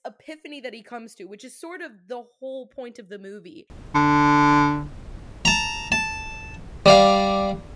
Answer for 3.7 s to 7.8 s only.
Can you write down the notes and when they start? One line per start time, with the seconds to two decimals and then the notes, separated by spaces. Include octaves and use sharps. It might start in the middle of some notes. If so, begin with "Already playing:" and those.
3.95 D3
5.45 A5 A#5
5.92 A5
6.86 G3 D5 F5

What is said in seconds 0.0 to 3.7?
epiphany that he comes to, which is sort of the whole point of the movie,